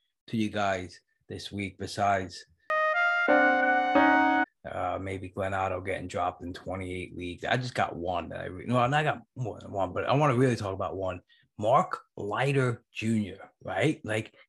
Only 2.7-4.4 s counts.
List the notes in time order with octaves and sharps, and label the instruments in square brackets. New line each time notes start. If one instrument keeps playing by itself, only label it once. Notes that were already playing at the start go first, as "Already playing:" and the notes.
Already playing: [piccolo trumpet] D#5
F5
[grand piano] C4 D4 [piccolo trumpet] F#5
[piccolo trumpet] F#5
[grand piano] C#4 D#4